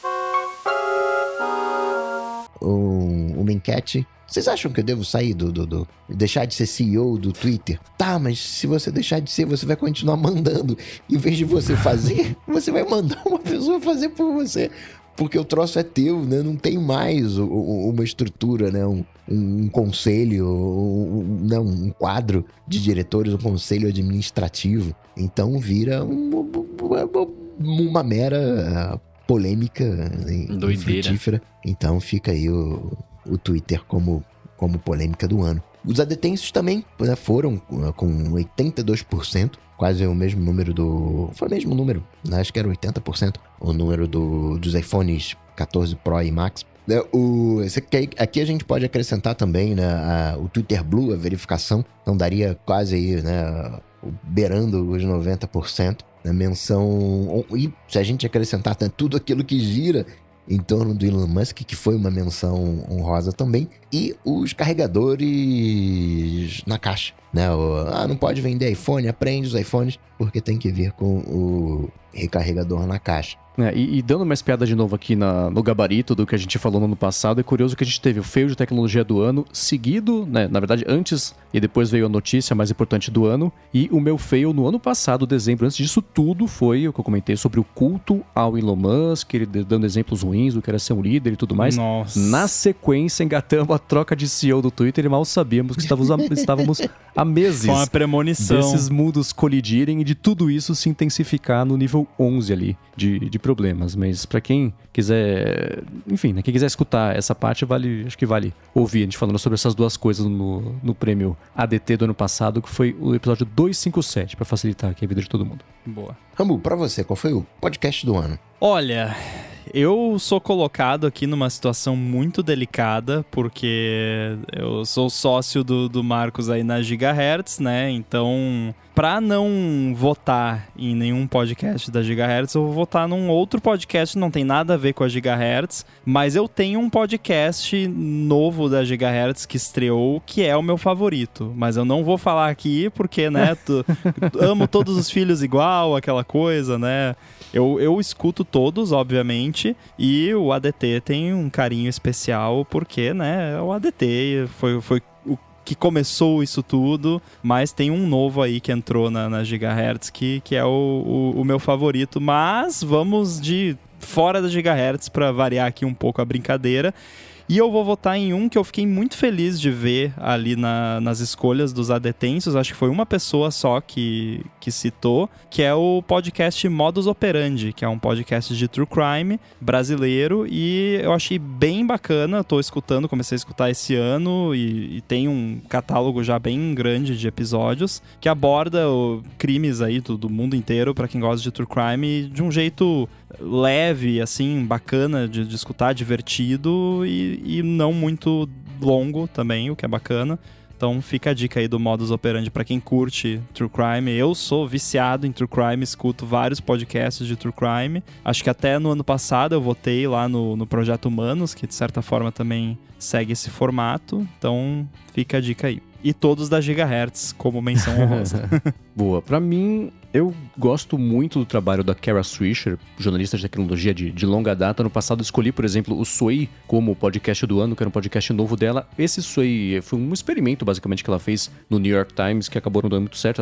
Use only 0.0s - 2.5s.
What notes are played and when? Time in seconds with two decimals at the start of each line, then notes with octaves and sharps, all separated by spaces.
0.04 F#4 C5
0.34 C#6
0.66 G4 G#4 C#5 E5 F5 F6
1.40 B3 D#4 G#4
1.95 A#3